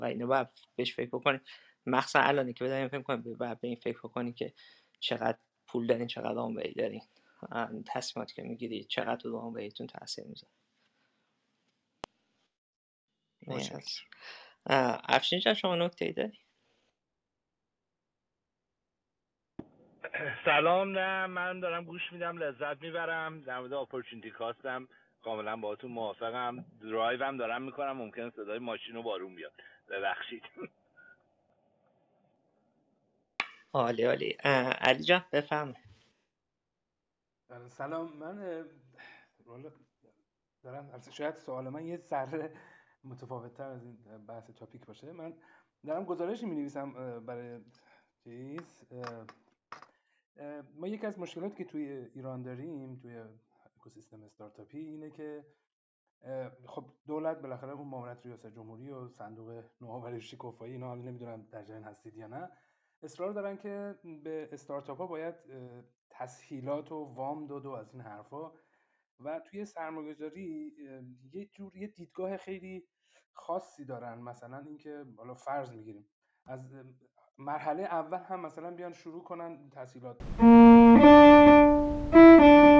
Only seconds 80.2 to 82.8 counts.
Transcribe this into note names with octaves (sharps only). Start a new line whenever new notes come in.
A#3
D4
E4
D4